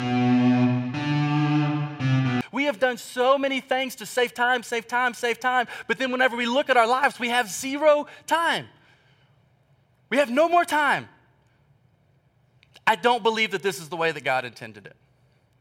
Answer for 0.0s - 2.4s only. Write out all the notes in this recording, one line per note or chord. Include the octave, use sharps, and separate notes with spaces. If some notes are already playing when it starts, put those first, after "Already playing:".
Already playing: B2
D3
C3
B2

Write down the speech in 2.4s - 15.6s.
We have done so many things to save time, save time, save time. But then whenever we look at our lives, we have zero time. We have no more time. I don't believe that this is the way that God intended it.